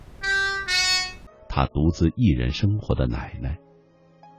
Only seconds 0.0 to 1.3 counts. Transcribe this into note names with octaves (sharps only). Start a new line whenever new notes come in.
G4
F#4